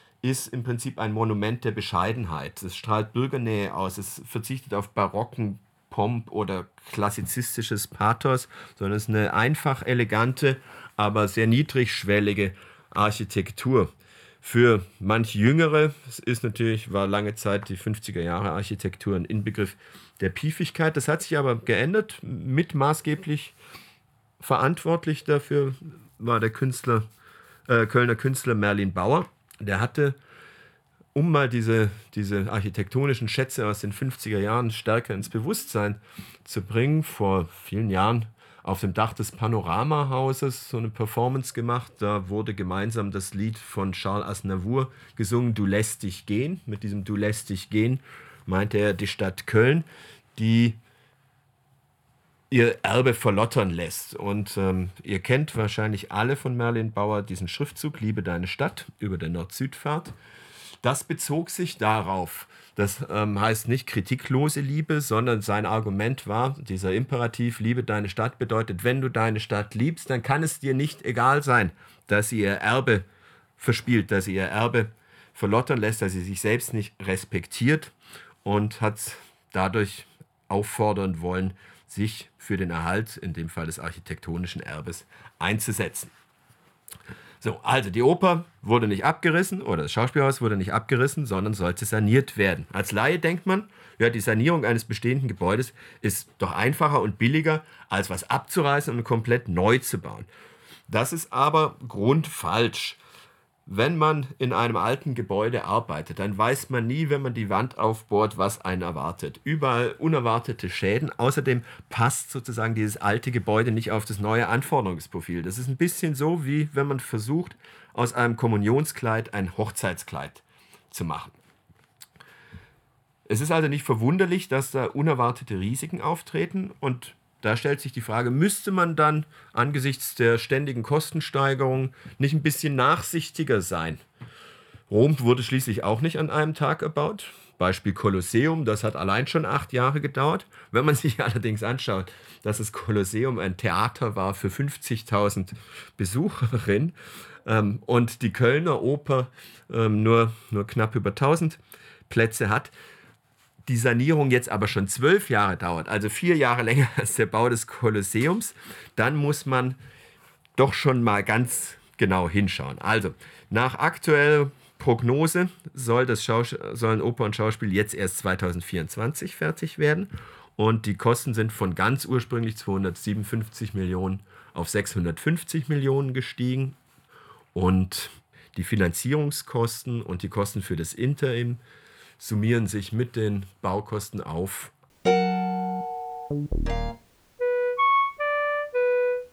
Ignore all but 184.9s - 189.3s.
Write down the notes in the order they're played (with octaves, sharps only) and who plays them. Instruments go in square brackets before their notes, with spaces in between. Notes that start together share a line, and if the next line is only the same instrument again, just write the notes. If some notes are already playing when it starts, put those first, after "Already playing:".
[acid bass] F#3 [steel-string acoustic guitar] A#4 F#5 A5
[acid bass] D3
D#1
[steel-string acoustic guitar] A#2 F5
[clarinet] B4
C#6
D5
B4